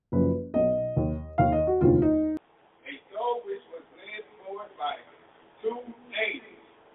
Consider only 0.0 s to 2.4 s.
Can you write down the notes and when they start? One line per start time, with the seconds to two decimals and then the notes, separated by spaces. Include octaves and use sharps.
0.12 F#1 F#2 F3 B4
0.54 B1 B2 D#5
0.97 D#2 D#3
1.38 D#2 D#3 F5
1.52 D#5
1.67 F#4
1.81 F1 D#2 D3 F4
2.02 D#4